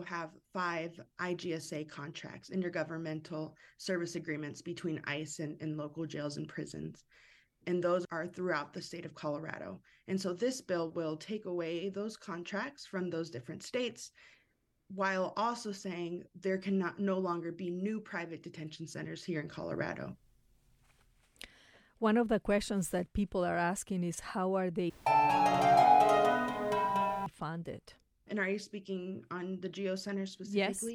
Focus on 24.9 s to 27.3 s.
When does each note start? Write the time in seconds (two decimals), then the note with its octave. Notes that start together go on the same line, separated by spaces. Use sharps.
25.06 D3 G5 A5
25.29 F#3 G#5 A#5
25.46 D#5 F5
25.54 D3
25.61 F5 G5
25.77 B3 F#5 G#5
26.00 G#3 E5
26.09 D#5 F5
26.25 B3
26.48 G#3
26.72 G3
26.96 G3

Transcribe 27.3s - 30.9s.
funded? And are you speaking on the Geo Center specifically?